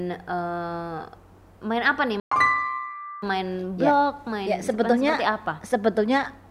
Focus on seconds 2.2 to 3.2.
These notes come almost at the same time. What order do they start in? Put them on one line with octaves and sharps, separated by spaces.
C6 D6 B6